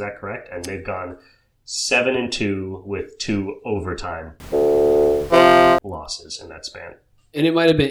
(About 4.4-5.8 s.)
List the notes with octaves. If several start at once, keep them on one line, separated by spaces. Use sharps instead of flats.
D2
C3 F3